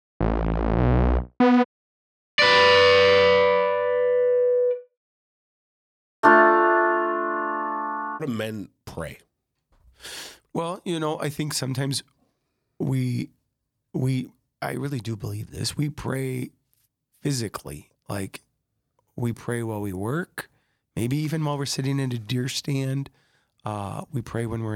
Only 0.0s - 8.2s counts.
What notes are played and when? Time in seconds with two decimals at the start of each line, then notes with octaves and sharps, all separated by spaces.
0.20 A1
0.76 B1
1.40 B3
2.39 B4 D5
6.23 A3 D4 F4